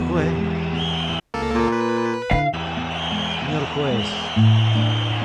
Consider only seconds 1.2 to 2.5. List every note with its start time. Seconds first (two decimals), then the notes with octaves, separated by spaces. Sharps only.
1.34 C#2 A#3 A4
1.55 A#2
1.72 B4
2.31 D3 E4 F5